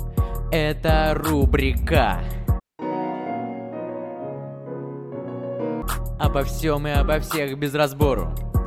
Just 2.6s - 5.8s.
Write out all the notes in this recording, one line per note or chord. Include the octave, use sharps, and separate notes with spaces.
D#3 F#3 B3 D#4 A#5
F#5
F5
F5
A#2 F#3 C#4 F5
F3 B3 D#4 D#5
C#5
F5
C#3 G#3 C#4 D#5
C#3 F3 B3 B4
B2 F#3 C#4 C#5
C#5
C#5
D#3 A#3 D#4 B4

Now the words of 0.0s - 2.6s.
Это рубрика